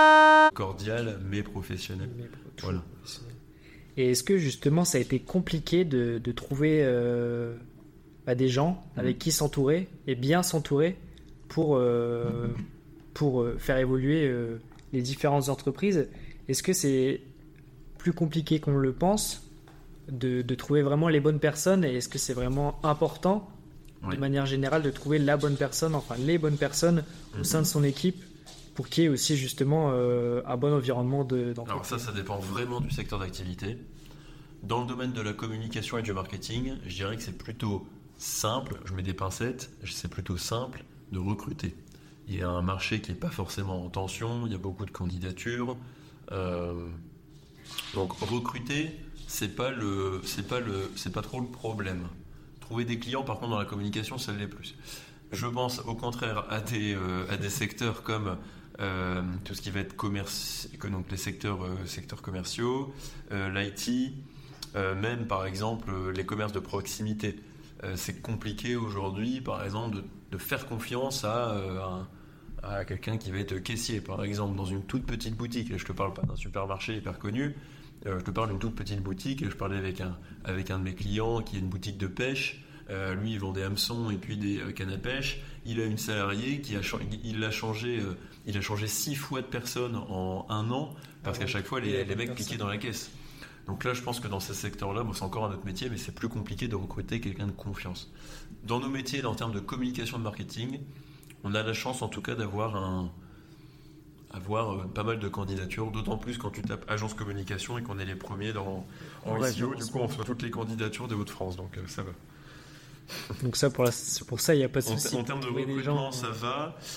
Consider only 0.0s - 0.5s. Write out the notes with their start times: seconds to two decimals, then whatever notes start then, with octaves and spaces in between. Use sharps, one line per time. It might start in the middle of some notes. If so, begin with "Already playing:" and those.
Already playing: D#4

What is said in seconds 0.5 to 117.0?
cordial mais professionnel. voilà. Et est-ce que justement ça a été compliqué de, de trouver euh, à des gens avec qui s'entourer et bien s'entourer pour, euh, pour euh, faire évoluer les différentes entreprises. Est-ce que c'est plus compliqué qu'on le pense de, de, trouver vraiment les bonnes personnes et est-ce que c'est vraiment important de manière générale de trouver la bonne personne, enfin les bonnes personnes au sein de son équipe pour qu'il y ait aussi justement un bon environnement d'entreprise? Alors ça, ça dépend vraiment du secteur d'activité. Dans le domaine de la communication et du marketing, je dirais que c'est plutôt simple, je mets des pincettes, c'est plutôt simple de recruter. Il y a un marché qui n'est pas forcément en tension, il y a beaucoup de candidatures. Euh, donc recruter, c'est pas le, c'est pas le, c'est pas trop le problème. Trouver des clients, par contre, dans la communication, ça l'est plus. Je pense au contraire à des, euh, à des secteurs comme euh, tout ce qui va être commerce, donc les secteurs, secteurs commerciaux, l'IT, même par exemple les commerces de proximité. C'est compliqué aujourd'hui, par exemple, de, faire confiance à, à quelqu'un qui va être caissier, par exemple, dans une toute petite boutique. je ne te parle pas d'un supermarché hyper connu, euh, je te parle d'une toute petite boutique. Je parlais avec un, avec un de mes clients qui est une boutique de pêche. lui, il vend des hameçons et puis des cannes à pêche. Il a une salariée qui a, il a changé, il a changé six fois de personnes en un an parce ah qu'à chaque fois les, les mecs piquaient dans la caisse. Donc là, je pense que dans ces secteurs-là, bon, c'est encore un autre métier, mais c'est plus compliqué de recruter quelqu'un de confiance. Dans nos métiers, en termes de communication de marketing, on a la chance en tout cas d'avoir un, avoir euh, pas mal de candidatures, d'autant plus quand tu tapes agence communication et qu'on est les premiers dans, en SEO. Du coup, on fait toutes les candidatures de Hauts-de-France, donc euh, ça va. Donc ça pour, pour ça il n'y a pas de souci. En, termes de recrutement ça va.